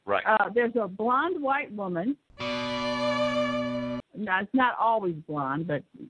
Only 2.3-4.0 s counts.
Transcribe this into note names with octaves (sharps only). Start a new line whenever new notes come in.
B2 D5